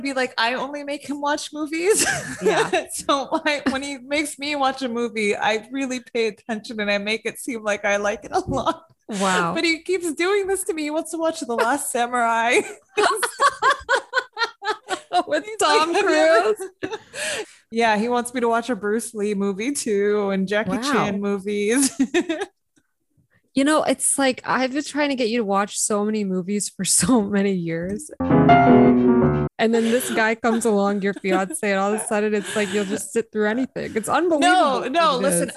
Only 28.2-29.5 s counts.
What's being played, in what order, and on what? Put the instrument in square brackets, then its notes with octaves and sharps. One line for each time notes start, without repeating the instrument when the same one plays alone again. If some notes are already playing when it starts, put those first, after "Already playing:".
Already playing: [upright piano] F2
C#3 E3 G#3 B3
C2 F5
B2 G#3 B3
B2
F#3
A#3
D2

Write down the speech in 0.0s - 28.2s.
to be like I only make him watch movies. Yeah. so I, when he makes me watch a movie, I really pay attention and I make it seem like I like it a lot. Wow. But he keeps doing this to me. He wants to watch The Last Samurai. With Tom Cruise. yeah, he wants me to watch a Bruce Lee movie too and Jackie Wow. Chan movies. You know, it's like I've been trying to get you to watch so many movies for so many years.